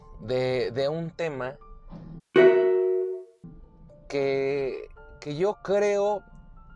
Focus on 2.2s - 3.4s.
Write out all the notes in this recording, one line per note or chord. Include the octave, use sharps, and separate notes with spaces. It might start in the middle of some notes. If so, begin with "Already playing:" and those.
F#4 A#4 E5